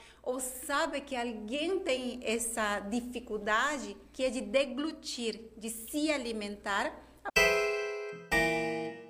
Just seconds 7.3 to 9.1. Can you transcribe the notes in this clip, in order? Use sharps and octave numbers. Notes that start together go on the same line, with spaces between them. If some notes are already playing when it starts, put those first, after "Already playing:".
G#4 B4 C5 E5 G5
A#2 E3 A#5 D6